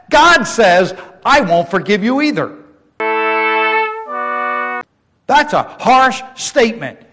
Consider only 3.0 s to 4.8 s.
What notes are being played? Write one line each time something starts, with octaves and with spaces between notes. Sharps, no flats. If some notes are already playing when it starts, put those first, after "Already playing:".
Already playing: A3 E4 A4
B3 F#4 D5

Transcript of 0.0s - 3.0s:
God says, I won't forgive you either.